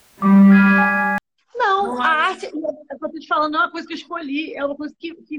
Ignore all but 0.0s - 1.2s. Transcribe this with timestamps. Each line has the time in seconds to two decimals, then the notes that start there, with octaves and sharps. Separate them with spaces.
0.22 G3 D6
0.50 F6 G#6 B6 D#7
0.78 G#5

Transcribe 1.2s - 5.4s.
Não, não a arte, eu estou te falando, não é uma coisa que eu escolhi, é uma coisa que, que